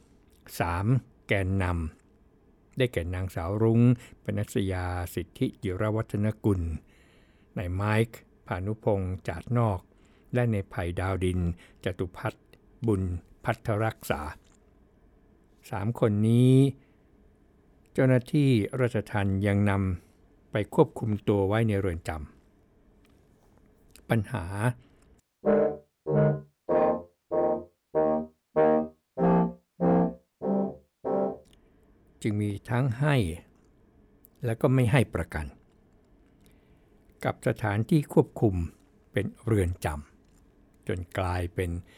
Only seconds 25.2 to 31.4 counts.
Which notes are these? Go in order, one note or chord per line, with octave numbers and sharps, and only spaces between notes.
D#2 D3 G#3
D#2 D3 G#3
F2 D#3 A#3 F4
F2 D#3 A#3 F4
D#2 D#3 A#3
D#2 D#3 A#3
C2 C3 F3 A#3
C2 C3 F3 A#3
D2 C3 G3
D2 C3 G3